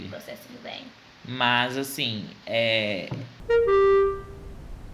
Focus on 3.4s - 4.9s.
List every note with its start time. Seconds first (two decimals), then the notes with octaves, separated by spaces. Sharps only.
3.50 A#4
3.67 G4